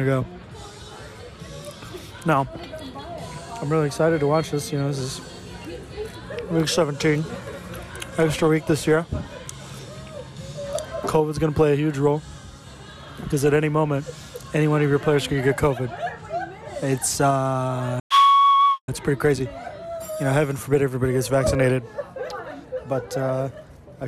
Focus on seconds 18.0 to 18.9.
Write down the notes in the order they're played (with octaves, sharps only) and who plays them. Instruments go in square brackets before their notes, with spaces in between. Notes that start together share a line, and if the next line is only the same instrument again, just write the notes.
[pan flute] C#6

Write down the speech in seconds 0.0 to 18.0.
go. Now, I'm really excited to watch this. You know, this is week 17, extra week this year. COVID's going to play a huge role because at any moment, any one of your players could get COVID. It's uh,